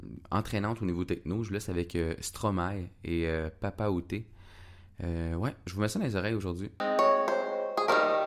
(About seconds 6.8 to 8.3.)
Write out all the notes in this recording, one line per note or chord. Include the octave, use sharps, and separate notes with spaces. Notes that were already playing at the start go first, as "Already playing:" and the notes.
Already playing: G#3 C4 D#4
C#5
C5
G#4
D#3 G3 C4 A#4